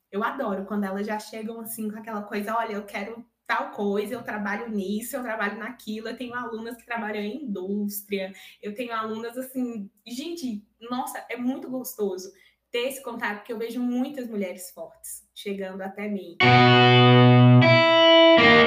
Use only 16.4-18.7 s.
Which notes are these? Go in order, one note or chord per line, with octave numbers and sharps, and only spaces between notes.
B2 F#4
E4
A#3 D#4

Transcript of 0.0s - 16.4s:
Eu adoro quando elas já chegam assim com aquela coisa, olha, eu quero tal coisa, eu trabalho nisso, eu trabalho naquilo, eu tenho alunas que trabalham em indústria, eu tenho alunas assim, gente, nossa, é muito gostoso ter esse contato, porque eu vejo muitas mulheres fortes chegando até mim.